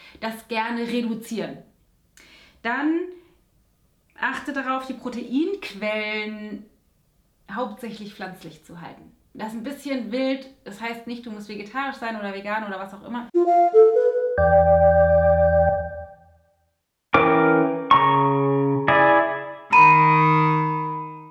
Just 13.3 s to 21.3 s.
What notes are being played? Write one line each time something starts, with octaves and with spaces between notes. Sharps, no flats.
F4
F5
A4
B4
E2 D5 G5
E3 C#4 A#4 G5 D6
C#3 A#5 C#6
E4 G#4 D5
D#3 A#5 B5 D#7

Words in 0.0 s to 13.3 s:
Das gerne reduzieren. Dann achte darauf, die Proteinquellen hauptsächlich pflanzlich zu halten. Das ist ein bisschen wild. Das heißt nicht, du musst vegetarisch sein oder vegan oder was auch immer.